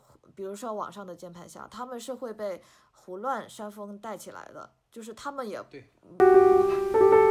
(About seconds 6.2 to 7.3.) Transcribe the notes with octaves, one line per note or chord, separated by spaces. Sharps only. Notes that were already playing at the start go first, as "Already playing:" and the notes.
Already playing: F#4 G4
G4
A4
G4
A4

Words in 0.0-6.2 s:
比如说网上的键盘侠，他们是会被胡乱煽风带起来的。就是他们也